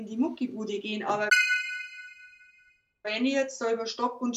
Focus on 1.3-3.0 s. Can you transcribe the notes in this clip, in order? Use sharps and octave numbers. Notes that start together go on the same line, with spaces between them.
F#6 C7 D#7